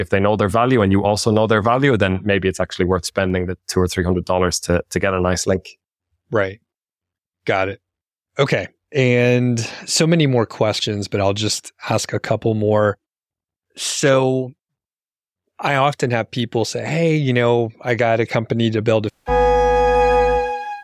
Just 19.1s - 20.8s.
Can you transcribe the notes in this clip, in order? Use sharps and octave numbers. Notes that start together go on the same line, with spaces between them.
G#1 B3 G#5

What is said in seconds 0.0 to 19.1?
If they know their value and you also know their value, then maybe it's actually worth spending the two or three hundred dollars to, to get a nice link. Right. Got it. Okay. And so many more questions, but I'll just ask a couple more. So I often have people say, Hey, you know, I got a company to build a